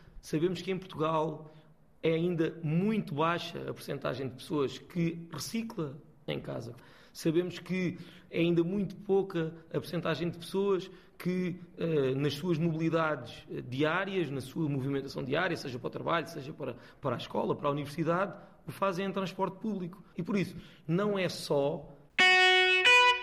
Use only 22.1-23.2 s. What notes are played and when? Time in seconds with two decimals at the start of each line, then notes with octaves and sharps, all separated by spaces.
22.20 F#4
22.86 B4